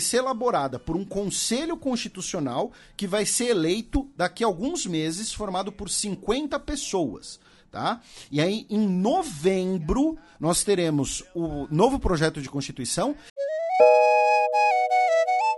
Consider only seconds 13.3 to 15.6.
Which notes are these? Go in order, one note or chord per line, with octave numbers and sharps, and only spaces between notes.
C#5
D#5
E5
F#5
B4 D#5 G#5
G#5
F#5
F#5
E5
F#5
A5